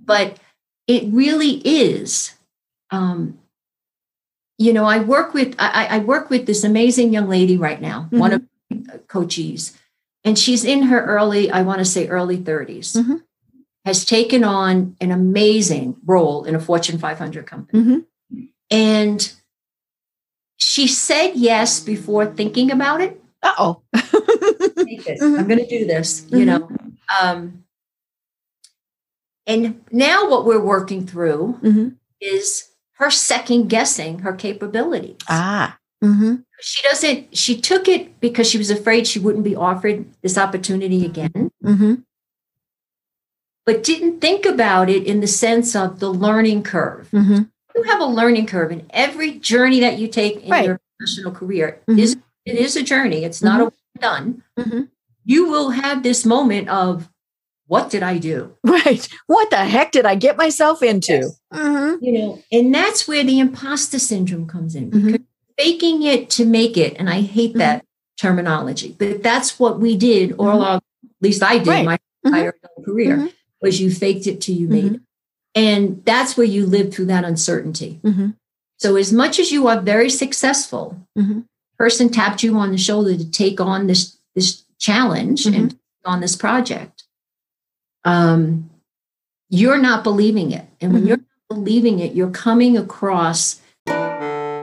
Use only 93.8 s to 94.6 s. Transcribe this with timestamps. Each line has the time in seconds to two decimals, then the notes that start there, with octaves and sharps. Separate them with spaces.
93.87 E3 D4 A#4
94.20 D3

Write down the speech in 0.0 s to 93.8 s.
but it really is um, you know i work with I, I, work with this amazing young lady right now mm-hmm. one of coachees, and she's in her early, I want to say early 30s, mm-hmm. has taken on an amazing role in a Fortune 500 company. Mm-hmm. And she said yes before thinking about it. Uh oh. mm-hmm. I'm going to do this, you know. Mm-hmm. Um, and now what we're working through mm-hmm. is her second guessing her capabilities. Ah. Mm-hmm. She doesn't, she took it because she was afraid she wouldn't be offered this opportunity again. Mm-hmm. But didn't think about it in the sense of the learning curve. Mm-hmm. You have a learning curve, in every journey that you take in right. your professional career mm-hmm. is it is a journey. It's not mm-hmm. a done. Mm-hmm. You will have this moment of what did I do? Right. What the heck did I get myself into? Yes. Mm-hmm. You know, and that's where the imposter syndrome comes in because faking it to make it. And I hate mm-hmm. that terminology, but that's what we did all mm-hmm. at least I did right. my mm-hmm. entire career mm-hmm. was you faked it till you made mm-hmm. it. And that's where you live through that uncertainty. Mm-hmm. So as much as you are very successful, person tapped you on the shoulder to take on this, this challenge and on this project. Um, you're not believing it. And when you're not believing it, you're coming across